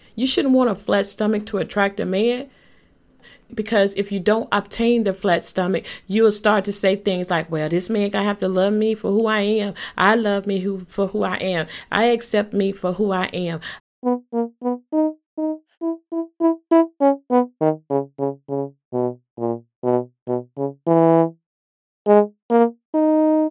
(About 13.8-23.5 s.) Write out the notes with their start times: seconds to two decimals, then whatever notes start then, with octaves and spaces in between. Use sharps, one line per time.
14.04 B3
14.33 A#3
14.63 B3
14.93 D#4
15.37 D#4
15.82 E4
16.12 E4
16.41 E4
16.72 E4
17.01 C#4
17.31 B3
17.61 D#3
17.90 C#3
18.19 C#3
18.49 C#3
18.93 B2
19.39 A#2
19.84 B2
20.27 B2
20.57 C#3
20.87 E3
22.06 G#3
22.50 A#3
22.95 D#4